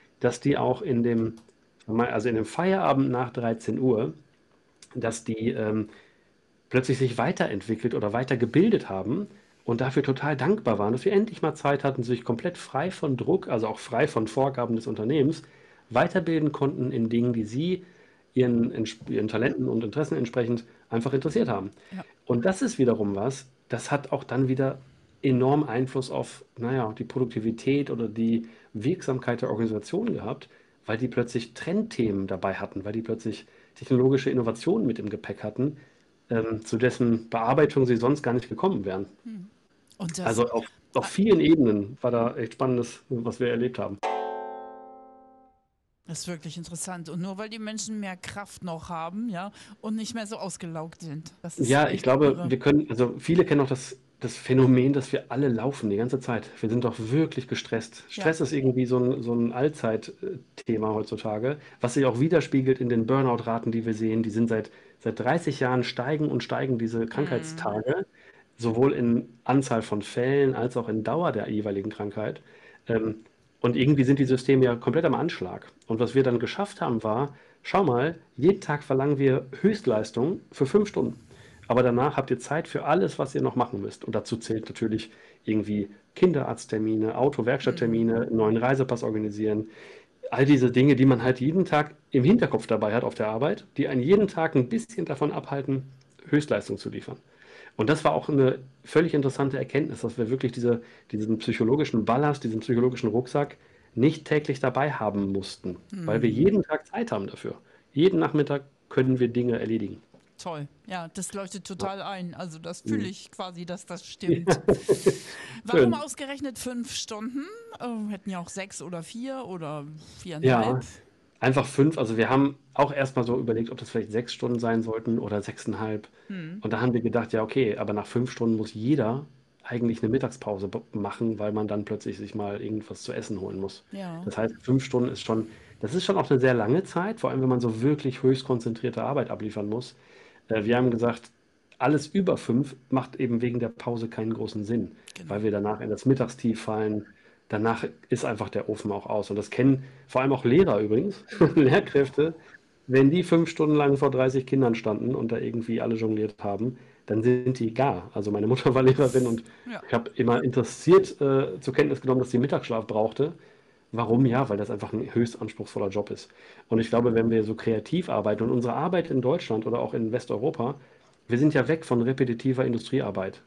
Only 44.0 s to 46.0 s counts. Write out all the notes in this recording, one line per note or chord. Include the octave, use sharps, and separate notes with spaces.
F#3 A3 C4